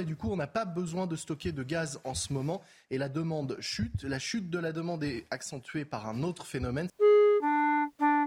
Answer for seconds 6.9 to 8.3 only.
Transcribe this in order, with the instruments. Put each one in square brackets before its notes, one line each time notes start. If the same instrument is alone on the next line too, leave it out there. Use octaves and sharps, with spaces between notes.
[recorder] G#4
D4
D4